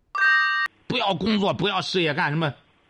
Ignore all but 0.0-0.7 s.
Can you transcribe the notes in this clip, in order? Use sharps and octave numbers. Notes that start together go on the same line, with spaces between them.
D6 D#6 G6 A#6